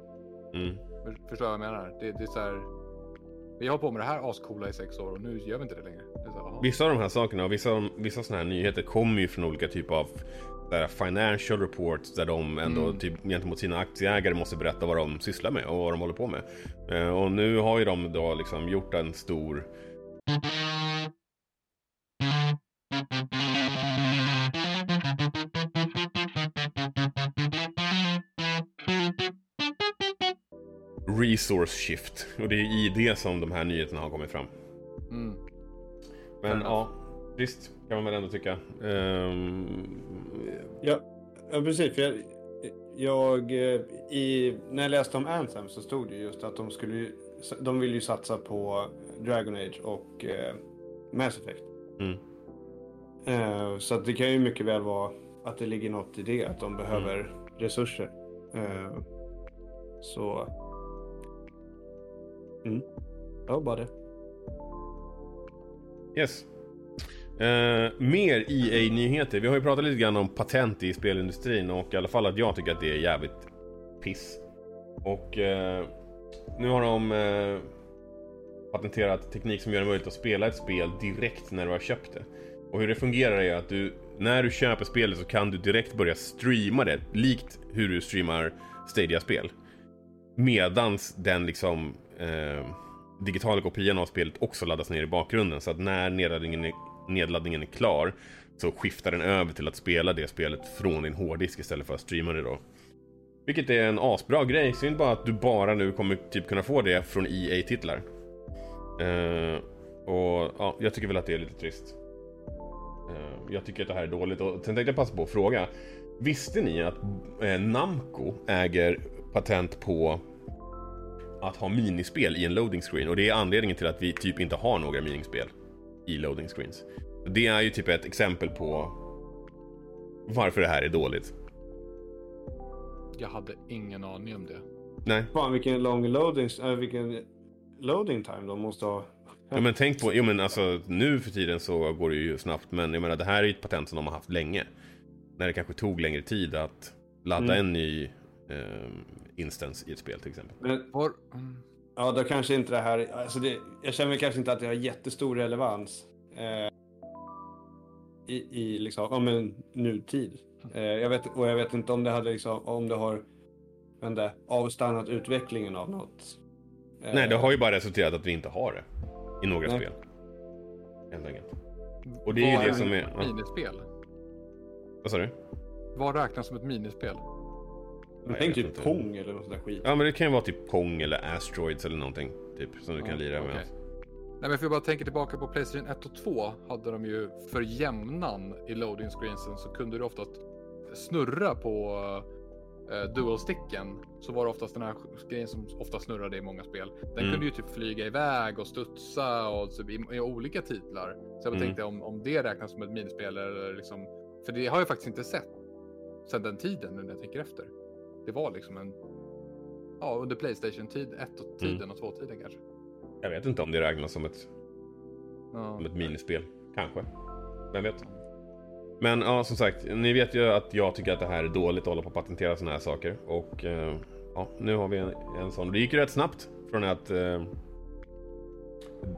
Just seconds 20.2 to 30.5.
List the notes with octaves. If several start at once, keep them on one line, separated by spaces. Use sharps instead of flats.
D3
D3
D#3
C#3
D3
C#3
C3
C3
C#3
C3
C#3
C3
C#3
C3
C#3
C3
C#3
C3
C#3
C3
C#3
C3
E3
F3
F#3
F3
C#3
D3
D#3
E3
E3
F3
F3
D#3
D3
C#3
C#3
C#3
D3
D#3
E3
F3
F#3
F3
E3
F#3
F3
F#3
D4
G#4
G4
F#4